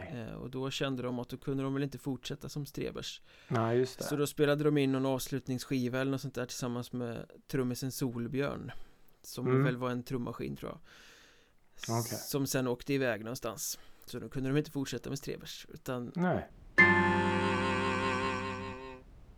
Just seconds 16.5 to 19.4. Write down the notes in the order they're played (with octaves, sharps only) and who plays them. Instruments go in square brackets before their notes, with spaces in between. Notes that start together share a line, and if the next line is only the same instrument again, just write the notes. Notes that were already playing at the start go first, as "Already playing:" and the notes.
[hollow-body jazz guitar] G2 F#3 [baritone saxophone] C3 [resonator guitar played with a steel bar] F3 [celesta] A6 C7